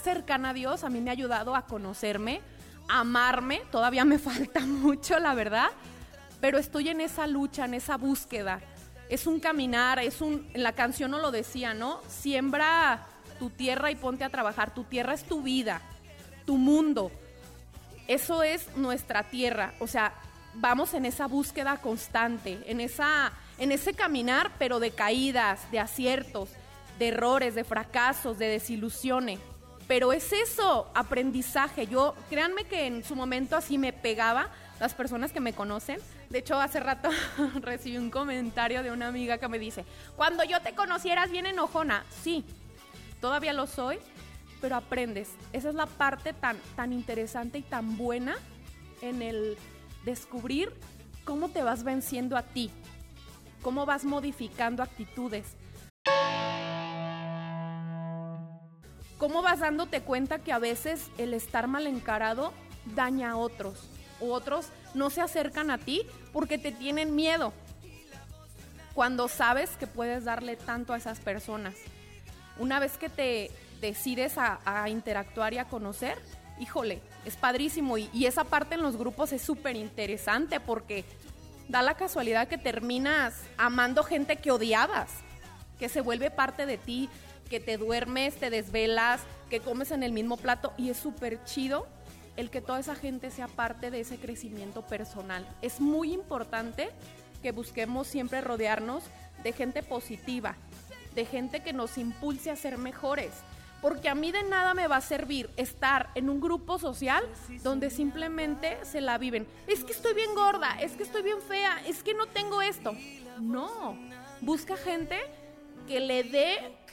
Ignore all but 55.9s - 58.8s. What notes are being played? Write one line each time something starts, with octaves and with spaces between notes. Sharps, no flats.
E3 C#5 A5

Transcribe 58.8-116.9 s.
cómo vas dándote cuenta que a veces el estar mal encarado daña a otros, u otros no se acercan a ti porque te tienen miedo, cuando sabes que puedes darle tanto a esas personas. Una vez que te decides a, interactuar y a conocer, híjole, es padrísimo y, y esa parte en los grupos es súper interesante porque da la casualidad que terminas amando gente que odiabas, que se vuelve parte de ti, que te duermes, te desvelas, que comes en el mismo plato y es súper chido el que toda esa gente sea parte de ese crecimiento personal. Es muy importante que busquemos siempre rodearnos de gente positiva, de gente que nos impulse a ser mejores. Porque a mí de nada me va a servir estar en un grupo social donde simplemente se la viven. Es que estoy bien gorda, es que estoy bien fea, es que no tengo esto. No, busca gente que le dé